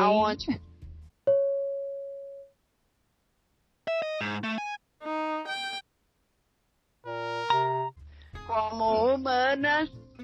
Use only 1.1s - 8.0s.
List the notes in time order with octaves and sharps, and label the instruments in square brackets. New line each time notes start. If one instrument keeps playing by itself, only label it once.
[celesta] C#5
[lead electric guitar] E5
D#5
G#2
A3
G#5
[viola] D#4
G5
[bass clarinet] A#2 [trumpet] A#4
[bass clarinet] C3 [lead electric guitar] A#5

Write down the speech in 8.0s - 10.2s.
como humanas,